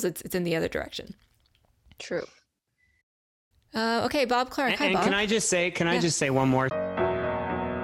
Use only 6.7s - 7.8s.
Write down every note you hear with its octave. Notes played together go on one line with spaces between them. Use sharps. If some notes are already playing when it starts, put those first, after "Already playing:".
F#1 D#5
E2 B2 F#3 E5
F#1 D#5
E2 B2 F#3